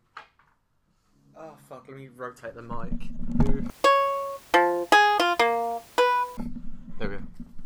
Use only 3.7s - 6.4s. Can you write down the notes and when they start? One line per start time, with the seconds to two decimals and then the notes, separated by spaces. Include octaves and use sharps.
3.84 C#5
4.54 F3
4.92 G#4
5.20 F4
5.39 A#3
5.98 B4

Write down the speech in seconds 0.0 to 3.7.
Oh fuck, let me rotate the mic.